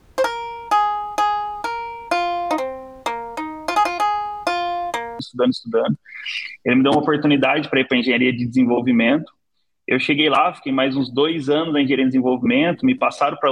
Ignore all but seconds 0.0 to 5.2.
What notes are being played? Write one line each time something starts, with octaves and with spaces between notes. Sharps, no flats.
C5
A#4
G#4
G#4
A#4
F4
D#4
C4
A#3
D#4
F4
G#4
F4
G#4
F4
A#3